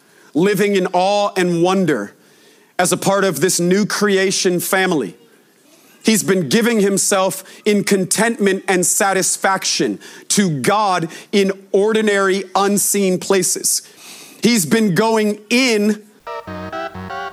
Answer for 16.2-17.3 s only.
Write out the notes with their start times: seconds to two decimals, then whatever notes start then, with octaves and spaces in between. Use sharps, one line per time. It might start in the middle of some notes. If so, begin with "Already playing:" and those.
16.27 A#4 D5 E5
16.47 F#2 D#4
16.73 E4 G4 E5 F#5
16.94 F#2
17.10 G4 C#5 F5 F#5